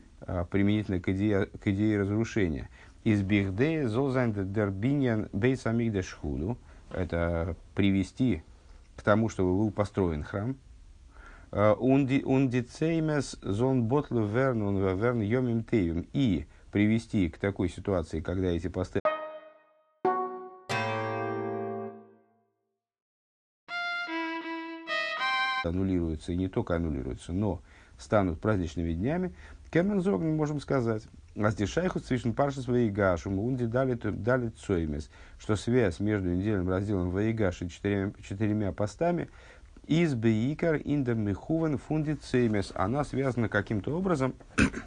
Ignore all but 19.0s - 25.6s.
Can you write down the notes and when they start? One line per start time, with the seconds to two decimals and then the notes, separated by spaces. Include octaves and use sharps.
19.05 D#5
20.05 F#4
20.70 A2 A#3 G4
23.70 F5
24.10 E4
24.43 E4
24.88 D#5 E5
25.19 G5 C6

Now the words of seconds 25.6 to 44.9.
аннулируются, и не только аннулируются, но станут праздничными днями, Кемензог мы можем сказать, Аздешайху свишен паршас ваигашем, унди дали, дали цоймес, что связь между недельным разделом ваигаш и четырьмя, четырьмя постами из бейкар индер михуван фунди цеймес, она связана каким-то образом